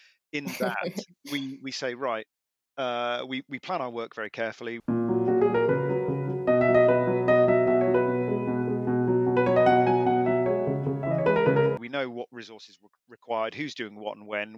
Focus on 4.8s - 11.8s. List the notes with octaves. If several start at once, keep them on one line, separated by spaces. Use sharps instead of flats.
A#2
F#3
A#2 F#4
G#4
F#3
A#4
C#3 B4
F#3
C#3
F#3
B2 D#5
E5
F#3
D#5
B2 B4
F#3
B2 D#5
F#3 E5
B2 E5
C#5
F#3
B4
B2
G#3
B2
G#3
B2
F#3
B2
B4
F#3 C#5
D#5
B2 F#5
F#3 G#5
B2 F#5
F#3 E5
G#3 C#5
C#3
C#3
E5
E3 D#5
C#5
G#3 B4
A#4
C#3 B4
A#4